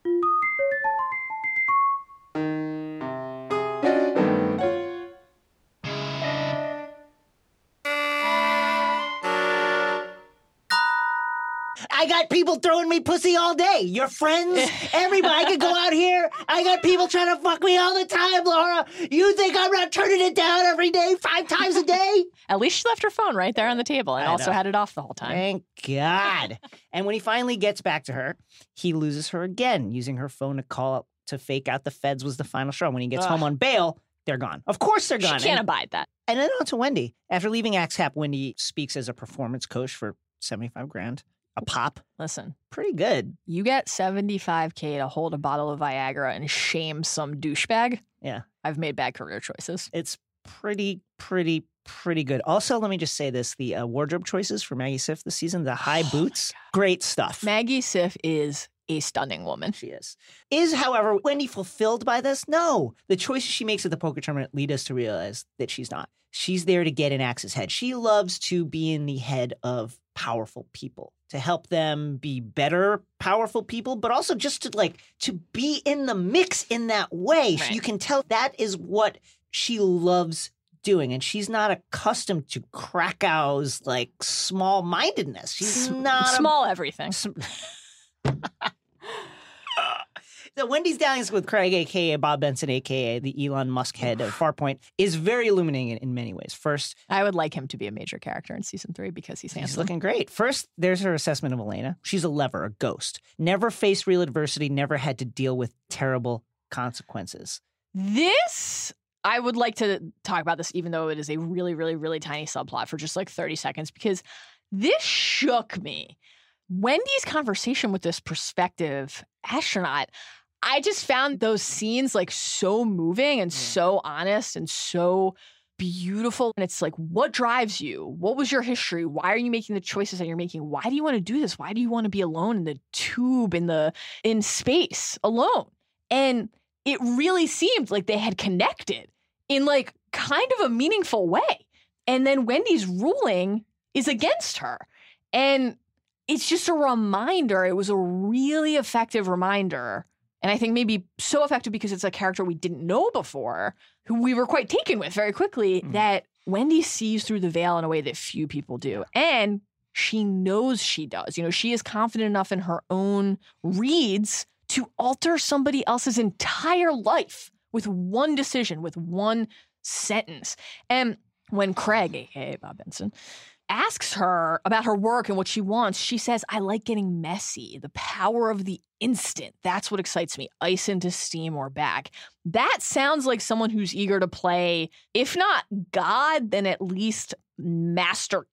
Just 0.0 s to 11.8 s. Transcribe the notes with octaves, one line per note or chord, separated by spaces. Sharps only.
F4
D#6
C7
C#5
A6
A5
C6
C7
A5
C7
C7
C#6
D#3
C3
C3 G#4 D#6
C#4 D4 F4 F#4 D5 D#5
G2 D#3 A3 B3 C4 D4
F4 C#5 F#5
C#3 G#3 E4
D4 D#5 E5
D4
A3 B5
C6
F#3 D4 A#4 A5
A#5 B5 D#6 F#6 A#6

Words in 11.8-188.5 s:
I got people throwing me pussy all day your friends everybody I could go out here I got people trying to fuck me all the time Lara you think I'm not turning it down every day five times a day At least she left her phone right there on the table and I also know. had it off the whole time. Thank God. and when he finally gets back to her, he loses her again, using her phone to call up to fake out the feds was the final straw. When he gets Ugh. home on bail, they're gone. Of course they're gone. She can't and, abide that. and then on to Wendy. After leaving Axe Cap, Wendy speaks as a performance coach for 75 grand. A pop. Listen, Pretty good. you get 75K to hold a bottle of Viagra and shame some douchebag. Yeah. I've made bad career choices. It's pretty, pretty, pretty good. Also, let me just say this the uh, wardrobe choices for Maggie Siff this season, the high boots, great stuff. Maggie Siff is a stunning woman. She is. Is, however, Wendy fulfilled by this? No. The choices she makes at the poker tournament lead us to realize that she's not. She's there to get in Axe's head. She loves to be in the head of powerful people, to help them be better, powerful people, but also just to like to be in the mix in that way. Right. You can tell that is what she loves doing. And she's not accustomed to Krakow's like small mindedness. She's not a Small everything. So Wendy's dalliance with Craig, aka Bob Benson, aka the Elon Musk head of Farpoint, is very illuminating in, in many ways. First, I would like him to be a major character in season three because he's handsome. he's looking great. First, there's her assessment of Elena. She's a lever, a ghost. Never faced real adversity, never had to deal with terrible consequences. This, I would like to talk about this, even though it is a really, really, really tiny subplot for just like 30 seconds, because this shook me. Wendy's conversation with this prospective astronaut, I just found those scenes like so moving and so honest and so beautiful. And it's like, what drives you? What was your history? Why are you making the choices that you're making? Why do you want to do this? Why do you want to be alone in the tube in the in space alone? And it really seemed like they had connected in like kind of a meaningful way. And then Wendy's ruling is against her. And it's just a reminder. It was a really effective reminder. And I think maybe so effective because it's a character we didn't know before, who we were quite taken with very quickly, Mm. that Wendy sees through the veil in a way that few people do. And she knows she does. You know, she is confident enough in her own reads to alter somebody else's entire life with one decision, with one sentence. And when Craig, aka Bob Benson, asks her about her work and what she wants, she says, I like getting messy. The power of the instant. That's what excites me. Ice into steam or back. That sounds like someone who's eager to play, if not God, then at least master